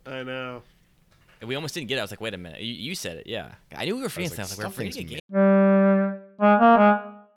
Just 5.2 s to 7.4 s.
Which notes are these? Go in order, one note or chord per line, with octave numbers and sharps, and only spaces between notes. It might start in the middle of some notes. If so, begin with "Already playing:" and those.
G3
G#3
A#3
G#3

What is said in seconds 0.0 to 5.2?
I know. And we almost didn't get it. I was like, wait a minute. You, you said it. Yeah. I knew we were I was forgetting like. I was like, we're something's forgetting a game.